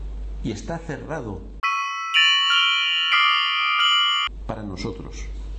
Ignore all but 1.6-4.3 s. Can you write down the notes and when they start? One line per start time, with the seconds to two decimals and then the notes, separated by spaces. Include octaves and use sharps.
1.63 C#6 E6 B6 D#7
2.14 A6 A#6 D7 D#7 F7 F#7
2.50 F6 F7 G7
3.12 D6 D#6 F6 B6 C7 D7
3.79 F6 D7 F#7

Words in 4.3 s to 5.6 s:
para nosotros.